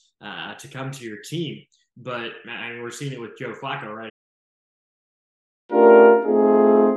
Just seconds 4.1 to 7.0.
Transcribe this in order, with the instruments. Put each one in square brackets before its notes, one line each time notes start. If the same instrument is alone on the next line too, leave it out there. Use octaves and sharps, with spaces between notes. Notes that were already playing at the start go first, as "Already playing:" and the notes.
[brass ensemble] A3 C#4 D4 F4 G4 A#4
A3 C4 D#4 F4 G#4